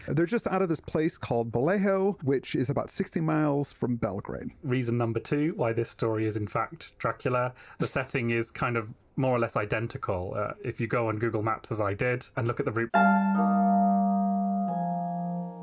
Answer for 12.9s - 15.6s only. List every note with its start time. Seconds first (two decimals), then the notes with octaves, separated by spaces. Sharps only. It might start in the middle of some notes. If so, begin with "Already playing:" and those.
12.94 G3 F5 A5
13.34 A#3 D#4
14.68 F3 G#5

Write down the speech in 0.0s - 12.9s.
They're just out of this place called Vallejo, which is about 60 miles from Belgrade. reason number two why this story is in fact Dracula. The setting is kind of more or less identical. Uh, if you go on Google Maps, as I did, and look at the route